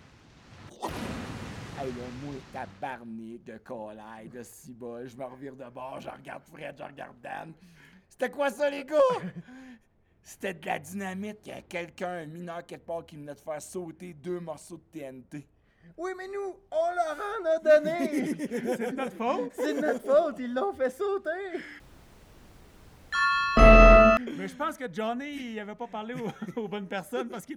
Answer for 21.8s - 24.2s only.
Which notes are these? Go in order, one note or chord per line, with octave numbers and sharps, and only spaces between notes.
C#6 F6 A6
E1 A3 E5 D#6 E7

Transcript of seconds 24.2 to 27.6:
Mais je pense que Johnny, il avait pas parlé aux, aux bonnes personnes parce qu'il